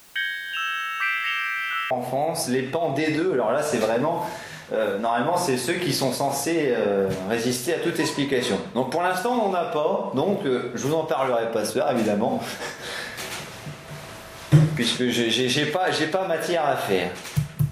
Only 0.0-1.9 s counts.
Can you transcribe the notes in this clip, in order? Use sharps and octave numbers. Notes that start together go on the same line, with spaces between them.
G6 G#6 A#6 C#7 F#7 G7
E6 E7 F7
D6 G6 B6 C7 D7 E7
A#6 C7 C#7 E7 F7 G7
E6 F#6